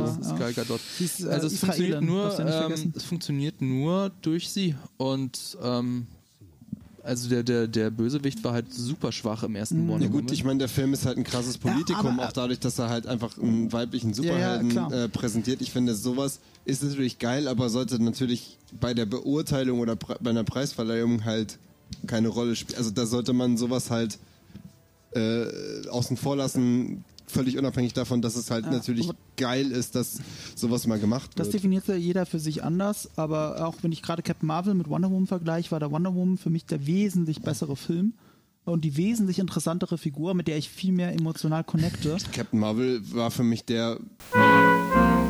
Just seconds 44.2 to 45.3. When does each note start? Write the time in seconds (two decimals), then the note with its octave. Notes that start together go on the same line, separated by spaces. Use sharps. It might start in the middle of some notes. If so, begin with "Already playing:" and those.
44.34 A2 F3 G#3 C#4 B4
44.91 C2 C3 F3 A#3 C5